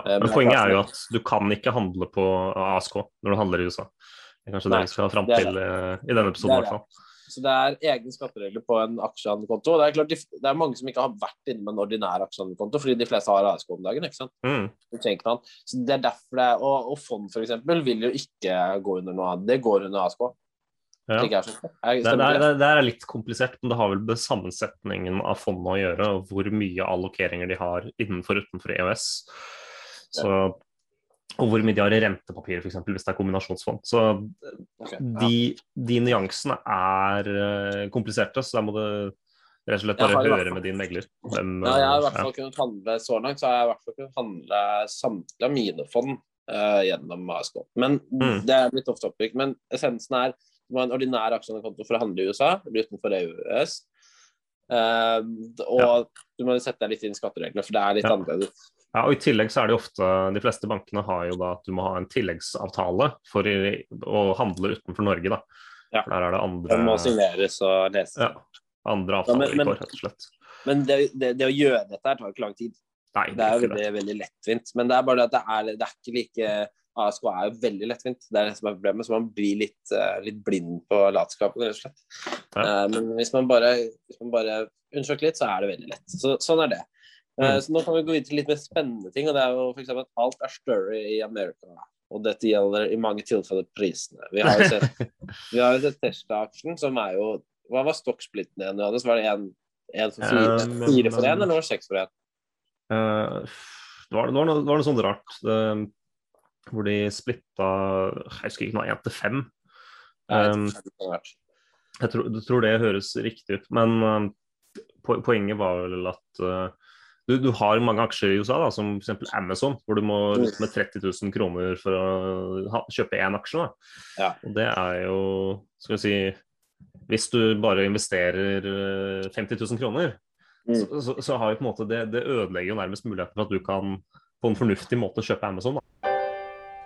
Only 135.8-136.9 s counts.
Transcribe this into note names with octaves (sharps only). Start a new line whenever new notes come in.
G4 C5 D5 G5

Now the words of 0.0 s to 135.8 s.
Eh, Men men poenget er jo at du kan ikke handle på ASK når du handler i USA. Det er kanskje Nei, det vi skal fram til eh, i denne episoden, i er hvert fall. Så det er egne skatteregler på en aksjehandelkonto. Det er klart, det er mange som ikke har vært inne med en ordinær aksjehandelkonto, fordi de fleste har ASK om dagen. ikke sant? Mm. Så det er derfor det og, og fond f.eks. vil jo ikke gå under noe annet. Det går under ASK. Ja. det. Det, det, er, litt komplisert, men det har vel med sammensetningen av fondet å gjøre, og hvor mye allokeringer de har innenfor og utenfor EØS. Så, og hvor mye de har i rentepapirer, f.eks. hvis det er kombinasjonsfond. Så Ok, ja. de, de nyansene er eh, kompliserte, så da må du rett og slett bare høre fall- med din megler. Hvem, Ja, jeg har i hvert fall kunnet handle så langt, så har jeg i hvert fall kunnet handle samtlige av mine fond uh, gjennom ASK. Men Mm. det er litt off topic. Men essensen er må ha en ordinær aksjekonto for å handle i USA, eller utenfor EØS. Eh, og Ja. du må sette deg litt inn i skattereglene, for det er litt Ja. annerledes. Ja, og I tillegg så er det ofte De fleste bankene har jo da at du må ha en tilleggsavtale for å handle utenfor Norge. da. Ja. For Der er det Den må signeres og leses. ja, andre men- rett og slett. Men det, det, det å gjøre dette her tar ikke lang tid. Nei, Det er jo veldig, veldig lettvint. Men det er bare det at det er, det er ikke like ASK er jo veldig lettvint. Det er det som er problemet. Så man blir litt, uh, litt blind på latskapen, rett og slett. Ja. Uh, men hvis man bare, hvis man bare undersøker litt, så er det veldig lett. Så, sånn er det. Uh, Mm. Så nå kan vi gå videre til litt mer spennende ting, og det er jo f.eks. at alt er større i Amerika. Og dette gjelder i mange tilfeller prisene. Vi har jo sett, vi har jo sett Tesla-aksjen, som er jo Hva var stokksplitten igjen, Johannes? Var det én for fire, Um, fire for én, eller var det seks for én? Uh, det, var, det, var noe, det var noe sånt rart. Det, hvor de splitta Jeg husker ikke noe, én til fem. Um, jeg, tror, jeg tror det høres riktig ut. Men uh, poenget var vel at uh, du, du, har mange aksjer i USA, da, som f.eks. Amazon, hvor du må ut med 30 000 kroner for å ha, kjøpe én aksje. Ja. Og det er jo Skal vi si Hvis du bare investerer uh, 50 000 kroner, Mm. så, så, så har jo på en måte det, det ødelegger jo nærmest muligheten for at du kan på en fornuftig måte kjøpe Amazon.